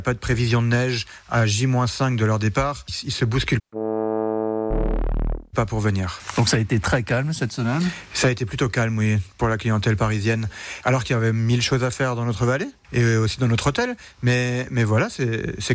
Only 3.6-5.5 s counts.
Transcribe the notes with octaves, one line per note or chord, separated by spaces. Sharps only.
A2
D#1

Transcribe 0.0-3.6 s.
a pas de prévision de neige à J-5 de leur départ, ils, ils se bousculent